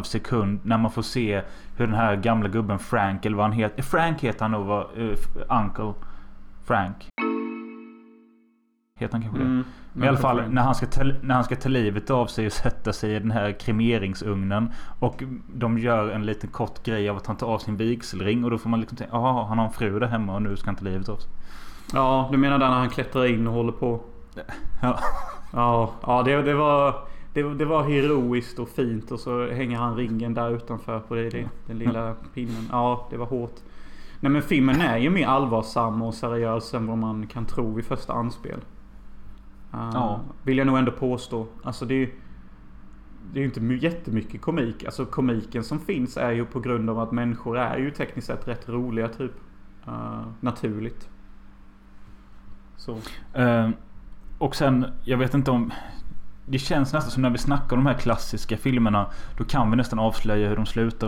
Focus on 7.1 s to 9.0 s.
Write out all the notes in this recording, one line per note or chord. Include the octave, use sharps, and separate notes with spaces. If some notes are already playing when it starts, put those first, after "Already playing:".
A#3 C#4 E4 A4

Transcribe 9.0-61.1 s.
heter han kanske det? Mm. Men i alla fall när han, ska ta, när han ska ta livet av sig och sätta sig i den här kremeringsugnen. Och de gör en liten kort grej av att han tar av sin vigselring. Och då får man liksom tänka jaha han har en fru där hemma och nu ska han ta livet av sig. Ja, du menar där när han klättrar in och håller på? Ja. Ja, ja det, det var... Det, det var heroiskt och fint och så hänger han ringen där utanför på det, det, den lilla pinnen. Ja, det var hårt. Nej men filmen är ju mer allvarsam och seriös än vad man kan tro vid första anspel. Uh, Ja. Vill jag nog ändå påstå. Alltså det är ju- det är ju inte my- jättemycket komik. Alltså komiken som finns är ju på grund av att människor är ju tekniskt sett rätt roliga typ. Uh, naturligt. Så. Eh, och sen, jag vet inte om... Det känns nästan som när vi snackar om de här klassiska filmerna. Då kan vi nästan avslöja hur de slutar